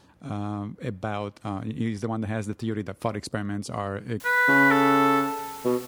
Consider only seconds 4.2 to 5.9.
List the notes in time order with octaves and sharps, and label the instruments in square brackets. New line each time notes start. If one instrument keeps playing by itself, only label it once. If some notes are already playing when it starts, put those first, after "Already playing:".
[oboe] B4
[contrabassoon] C#3
[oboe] A4
[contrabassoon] B2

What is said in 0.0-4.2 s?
Uh, about uh, he's the one that has the theory that thought experiments are